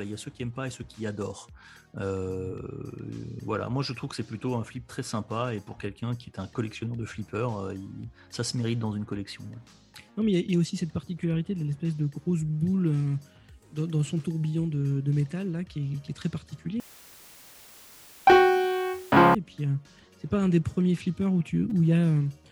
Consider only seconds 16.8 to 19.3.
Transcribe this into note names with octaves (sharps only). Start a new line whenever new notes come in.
F#4 G5
C#2 F3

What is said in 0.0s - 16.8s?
Il y a ceux qui aiment pas et ceux qui adorent. Euh, voilà, moi je trouve que c'est plutôt un flip très sympa et pour quelqu'un qui est un collectionneur de flippers, euh, il- ça se mérite dans une collection. ouais. Non, mais il y y, a aussi cette particularité de l'espèce de grosse boule euh, dans, dans son tourbillon de, de métal là, qui est, qui est très particulier.